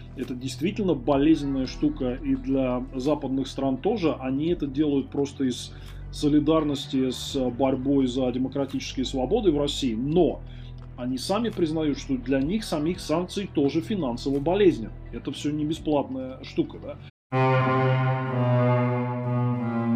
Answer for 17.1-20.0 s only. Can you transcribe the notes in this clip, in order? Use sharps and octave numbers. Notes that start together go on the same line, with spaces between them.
C3
C3
B2
B2
A#2